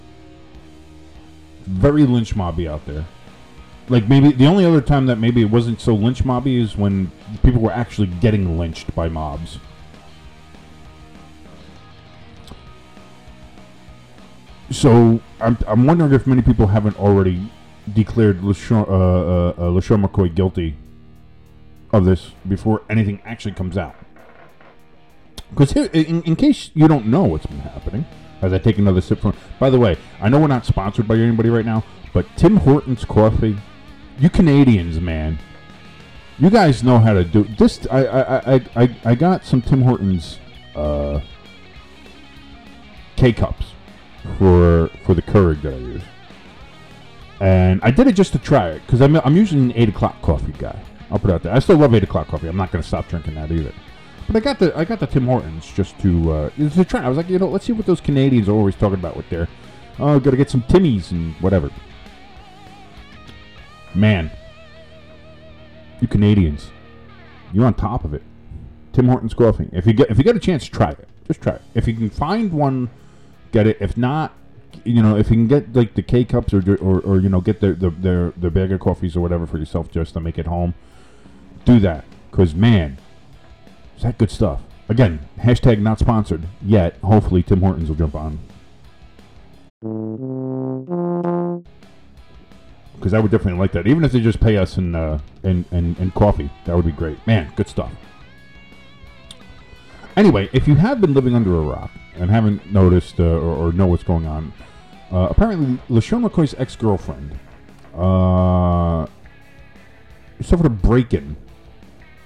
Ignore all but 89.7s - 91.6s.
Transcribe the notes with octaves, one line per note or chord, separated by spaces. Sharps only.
A2
C3
F3
F3